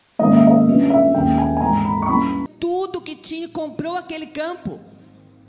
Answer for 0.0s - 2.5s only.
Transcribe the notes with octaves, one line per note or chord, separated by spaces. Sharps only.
G#2 D#3 A#3 C#4 D#5
E5
D#5
G1 G2 G3 C#4
E5
D#2 D#3 G#3 C#4 G5
G#5
G#5
G#1 G#2 E3 A#5
B5
C#6
G2 G3 C#4 E4 B5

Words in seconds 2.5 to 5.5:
tudo que tinha e comprou aquele campo.